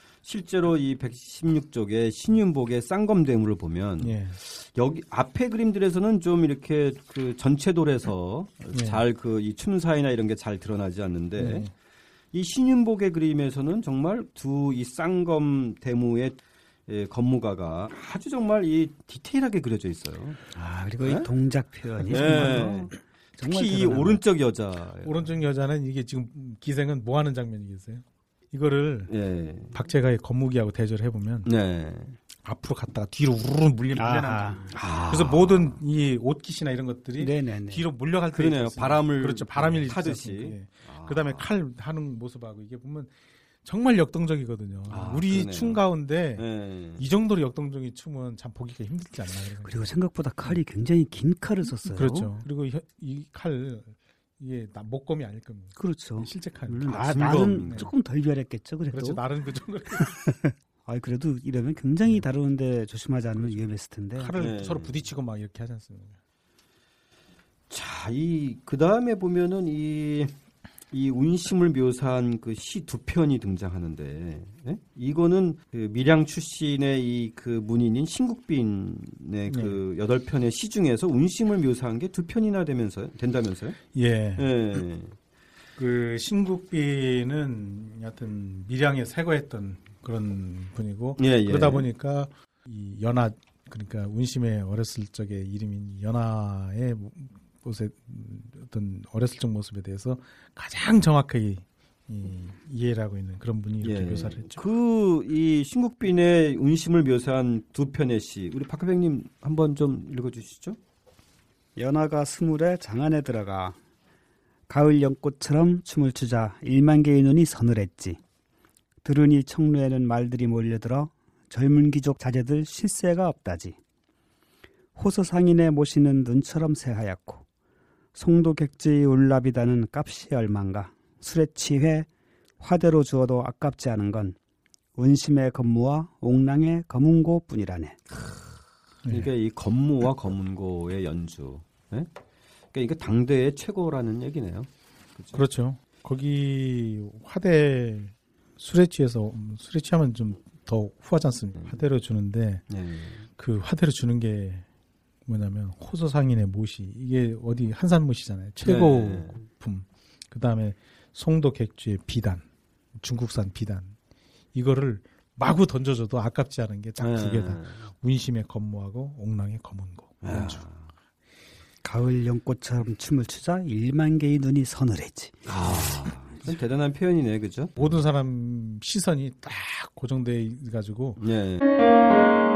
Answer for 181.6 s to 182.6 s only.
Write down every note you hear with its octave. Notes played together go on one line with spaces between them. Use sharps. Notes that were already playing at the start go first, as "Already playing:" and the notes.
Already playing: C#4 D#4
A#3
G#3